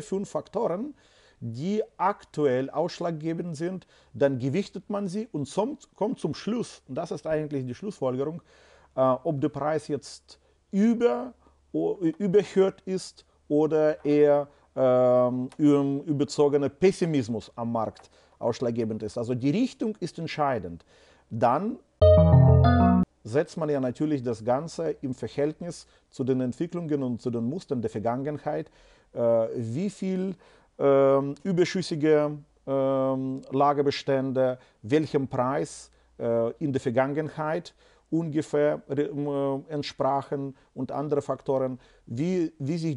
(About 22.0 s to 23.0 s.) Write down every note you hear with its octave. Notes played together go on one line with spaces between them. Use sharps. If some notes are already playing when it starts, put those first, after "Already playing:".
F2 D#5
E3
C3
F2
B3 F5
F#3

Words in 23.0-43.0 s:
setzt man ja natürlich das Ganze im Verhältnis zu den Entwicklungen und zu den Mustern der Vergangenheit. Äh, wie viel äh, überschüssige äh, Lagerbestände, welchem Preis äh, in der Vergangenheit ungefähr äh, entsprachen und andere Faktoren, wie, wie sich